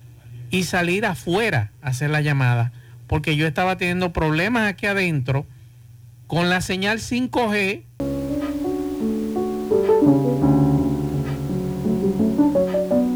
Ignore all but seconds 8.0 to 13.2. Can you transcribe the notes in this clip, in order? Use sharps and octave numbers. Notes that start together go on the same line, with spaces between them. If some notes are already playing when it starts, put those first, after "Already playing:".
Already playing: C#2 C#4
D4
F#4
A3
F#4
G3 A4
A4
D4
C#3 C#4
B3
D2 C#4
D2
C#3
F#3
F#3 A3
G3
A3 C#4
D4
F#3 C#5
D5
B3 D5